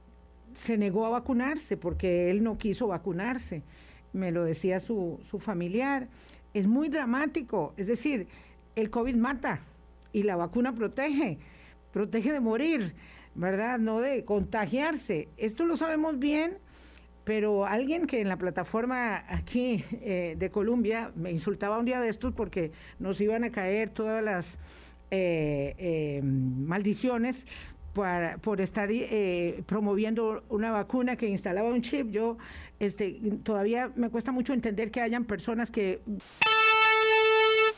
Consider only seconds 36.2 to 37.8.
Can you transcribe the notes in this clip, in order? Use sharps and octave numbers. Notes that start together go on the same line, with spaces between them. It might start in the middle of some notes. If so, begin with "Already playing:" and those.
A4 A5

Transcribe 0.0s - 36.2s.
se negó a vacunarse porque él no quiso vacunarse. Me lo decía su, su familiar. Es muy dramático. Es decir, el COVID mata y la vacuna protege, protege de morir, ¿verdad? No de contagiarse. Esto lo sabemos bien, pero alguien que en la plataforma aquí eh, de Colombia me insultaba un día de estos porque nos iban a caer todas las eh, eh, maldiciones por estar eh, promoviendo una vacuna que instalaba un chip. Yo este, todavía me cuesta mucho entender que hayan personas que